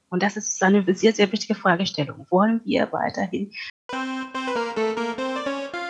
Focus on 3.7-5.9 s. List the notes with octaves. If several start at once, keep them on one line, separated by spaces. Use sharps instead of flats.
B4
C4 C5
C4 C5
B4
A#3 A#4
A3 A4
A#3 A#4
C4 C5
D5
C#4 C#5
F4 F5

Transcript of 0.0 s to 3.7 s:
Und das ist eine sehr, sehr wichtige Fragestellung. Wollen wir weiterhin